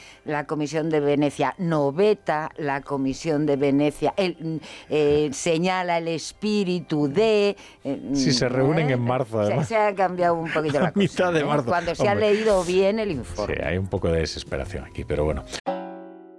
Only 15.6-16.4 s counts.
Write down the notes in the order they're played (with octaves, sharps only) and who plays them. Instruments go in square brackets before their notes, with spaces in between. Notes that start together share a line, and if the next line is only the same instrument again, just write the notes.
[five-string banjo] F#3 C#4 E4 G4 C#5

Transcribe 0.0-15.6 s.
la Comisión de Venecia noveta, la Comisión de Venecia el, eh, señala el espíritu de... eh, Si se reúnen ¿eh? en marzo, Se, además. se ha cambiado un poquito la cosa. mitad de ¿eh? marzo. Cuando se ha leído bien el informe. Sí, hay un poco de desesperación aquí, pero bueno.